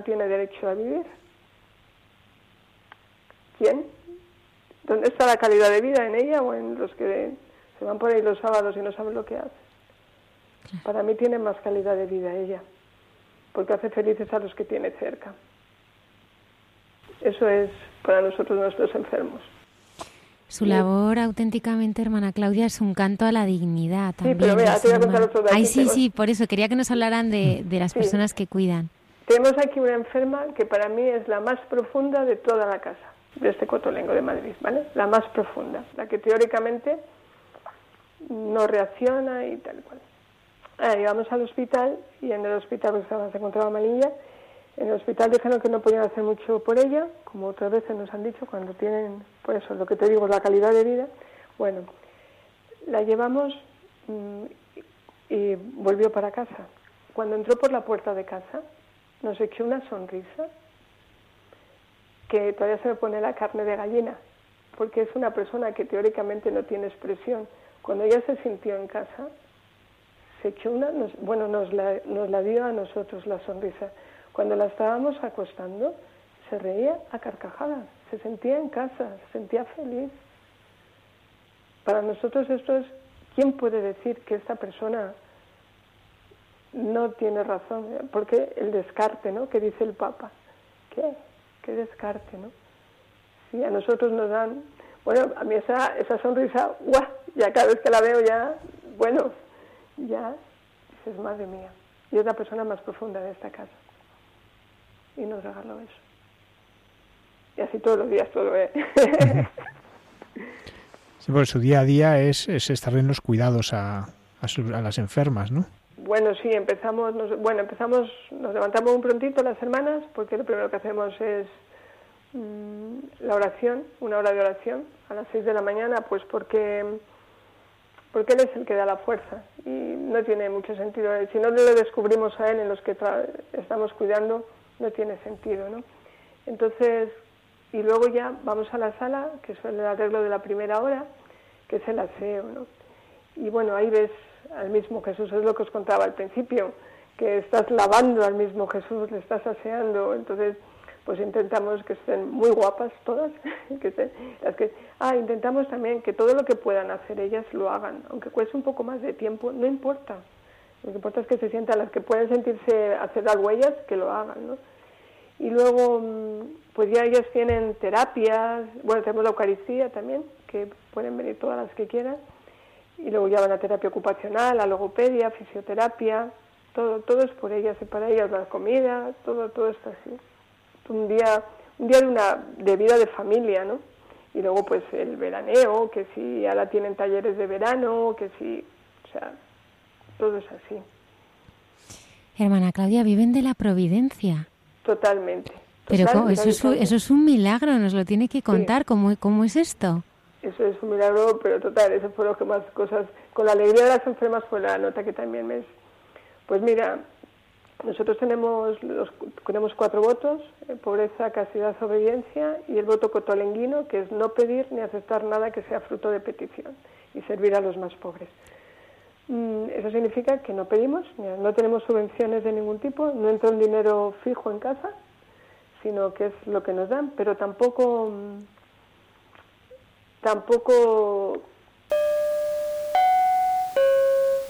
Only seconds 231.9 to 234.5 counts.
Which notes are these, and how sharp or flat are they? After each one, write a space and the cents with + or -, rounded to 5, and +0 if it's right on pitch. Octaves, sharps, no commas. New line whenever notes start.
D5 +25
F#5 +5
C#5 -35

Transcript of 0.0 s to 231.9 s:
tiene derecho a vivir? ¿Quién? ¿Dónde está la calidad de vida en ella o en los que se van por ahí los sábados y no saben lo que hace? Para mí tiene más calidad de vida ella, porque hace felices a los que tiene cerca. Eso es para nosotros nuestros enfermos. Su labor auténticamente, hermana Claudia, es un canto a la dignidad también. Sí, pero vea, te voy a contar otro Ay, sí, sí, por eso quería que nos hablaran de, de las personas que cuidan. Tenemos aquí una enferma que para mí es la más profunda de toda la casa, de este Cotolengo de Madrid, ¿vale? La más profunda, la que teóricamente no reacciona y tal cual. Ah, íbamos al hospital y en el hospital pues, se encontraba malilla en el hospital dijeron que no podían hacer mucho por ella, como otras veces nos han dicho, cuando tienen, por eso, lo que te digo, la calidad de vida. Bueno, la llevamos mm, y volvió para casa. Cuando entró por la puerta de casa, nos echó una sonrisa que todavía se me pone la carne de gallina, porque es una persona que teóricamente no tiene expresión. Cuando ella se sintió en casa, se echó una, bueno, nos la, nos la dio a nosotros la sonrisa. Cuando la estábamos acostando, se reía a carcajadas, se sentía en casa, se sentía feliz. Para nosotros esto es, ¿quién puede decir que esta persona no tiene razón? Porque el descarte, ¿no? Que dice el Papa. ¿Qué? ¿Qué descarte, no? Si a nosotros nos dan, bueno, a mí esa, esa sonrisa, ¡guau! Ya cada vez que la veo ya, bueno, ya dices, madre mía. Y es la persona más profunda de esta casa y nos regaló eso. Y así todos los días todo, ¿eh? sí, porque su día a día es, es estar en los cuidados a, a, las enfermas, ¿no? Bueno, sí, empezamos, nos, bueno, empezamos, nos levantamos un prontito las hermanas, porque lo primero que hacemos es mmm, la oración, una hora de oración, a las seis de la mañana, pues porque, porque Él es el que da la fuerza y no tiene mucho sentido. Si no le descubrimos a Él en los que estamos cuidando, no tiene sentido, ¿no? Entonces, y luego ya vamos a la sala, que es el arreglo de la primera hora, que es el aseo, ¿no? Y bueno, ahí ves al mismo Jesús, es lo que os contaba al principio, que estás lavando al mismo Jesús, le estás aseando, entonces pues intentamos que estén muy guapas todas, que estén, las que, ah, intentamos también que todo lo que puedan hacer ellas lo hagan, aunque cueste un poco más de tiempo, no importa, lo que importa es que se sientan las que pueden sentirse hacer las huellas, que lo hagan, ¿no? Y luego, mm, pues ya ellas tienen terapias, bueno, tenemos la Eucaristía también, que pueden venir todas las que quieran, y luego ya van a terapia ocupacional, a logopedia, fisioterapia, todo, todo es por ellas y para ellas la comida, todo, todo está así. Un día, un día de una de vida de familia, ¿no? Y luego pues el veraneo, que si ahora tienen talleres de verano, que si, o sea, todo es así. Hermana Claudia, viven de la providencia. Totalmente. Pero eso, es, eso es un milagro, nos lo tiene que contar, ¿Cómo, ¿cómo es esto? Eso es un milagro, pero total, eso fue lo que más cosas, con la alegría de las enfermas fue la nota que también me... Pues mira, nosotros tenemos, los, tenemos cuatro votos, eh, pobreza, castidad, obediencia, y el voto cotolenguino, que es no pedir ni aceptar nada que sea fruto de petición y servir a los más pobres. Mm, eso significa que no pedimos, no tenemos subvenciones de ningún tipo, no entra un dinero fijo en casa, sino que es lo que nos dan, pero tampoco, mm, tampoco,